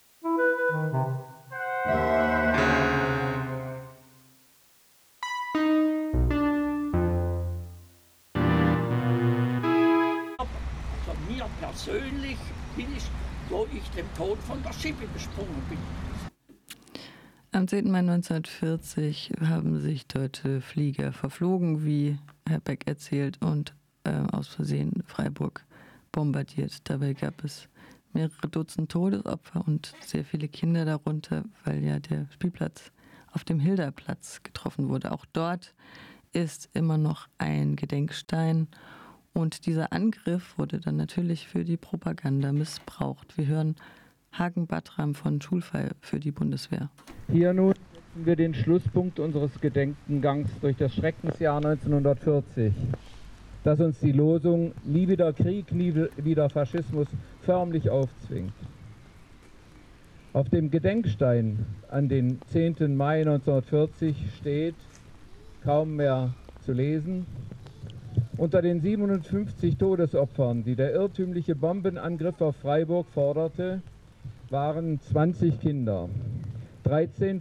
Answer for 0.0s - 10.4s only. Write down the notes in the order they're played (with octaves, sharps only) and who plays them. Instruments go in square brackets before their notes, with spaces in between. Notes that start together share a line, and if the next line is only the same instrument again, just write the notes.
[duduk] E4
B4
B4
D#3
C3
[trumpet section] C5 F#5
[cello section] D#2 E5
[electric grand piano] D2 C#3
[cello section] C3
[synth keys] B5
D#4
B1
D4
F2
[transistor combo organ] E2 G3 D4 [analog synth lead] A#2
[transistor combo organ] B2
[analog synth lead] E4 [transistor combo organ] G#4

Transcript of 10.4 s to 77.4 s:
also mir persönlich, bin ich, wo ich dem Tod von der Schippe gesprungen bin. Am 10. Mai 1940 haben sich deutsche Flieger verflogen, wie Herr Beck erzählt, und äh, aus Versehen Freiburg bombardiert. Dabei gab es mehrere Dutzend Todesopfer und sehr viele Kinder darunter, weil ja der Spielplatz auf dem Hilderplatz getroffen wurde. Auch dort ist immer noch ein Gedenkstein und dieser Angriff wurde dann natürlich für die Propaganda missbraucht. Wir hören Hagen Batram von Schulfall für die Bundeswehr. Hier nun setzen wir den Schlusspunkt unseres Gedenkengangs durch das Schreckensjahr 1940, das uns die Losung Nie wieder Krieg, nie wieder Faschismus förmlich aufzwingt. Auf dem Gedenkstein an den 10. Mai 1940 steht, kaum mehr zu lesen, unter den 57 Todesopfern, die der irrtümliche Bombenangriff auf Freiburg forderte, waren 20 Kinder. 13